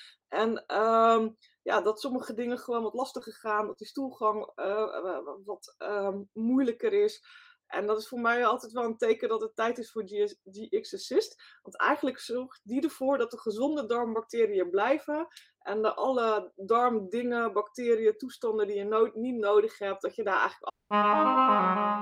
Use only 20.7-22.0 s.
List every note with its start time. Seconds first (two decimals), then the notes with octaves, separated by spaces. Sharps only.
20.92 G#3
21.03 G#3
21.13 D#4
21.25 C4
21.36 C4
21.48 G#3
21.59 F#3
21.75 G#3